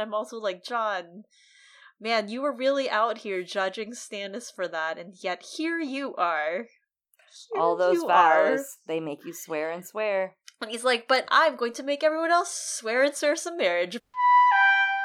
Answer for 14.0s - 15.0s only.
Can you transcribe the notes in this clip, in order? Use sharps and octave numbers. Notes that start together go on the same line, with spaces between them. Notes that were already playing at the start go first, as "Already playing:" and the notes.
B5
G5